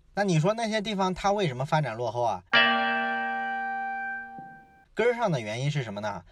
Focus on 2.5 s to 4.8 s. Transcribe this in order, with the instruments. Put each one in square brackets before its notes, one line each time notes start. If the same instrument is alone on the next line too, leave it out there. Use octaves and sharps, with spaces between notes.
[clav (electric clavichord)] A#3 D5 E5 [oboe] G5